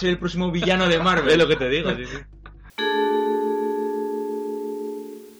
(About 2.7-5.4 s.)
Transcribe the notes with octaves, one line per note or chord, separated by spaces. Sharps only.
A3 D4 F#4 G#4 A4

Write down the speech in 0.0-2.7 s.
ser el próximo villano de Marvel. Es lo que te digo, sí, sí.